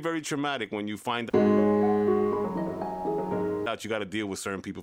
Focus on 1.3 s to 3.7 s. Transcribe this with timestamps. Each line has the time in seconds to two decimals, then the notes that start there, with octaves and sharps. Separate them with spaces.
1.33 G#2 G#3 F#4
1.58 C#5
1.82 F#5
2.07 F#4
2.32 G#3 B5
2.44 F#3
2.55 E3 D#5
2.66 F#2 F#3
2.81 G#5
3.05 E3 G#4
3.18 F#3
3.31 G#2 G#3 A#4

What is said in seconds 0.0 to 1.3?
very traumatic when you find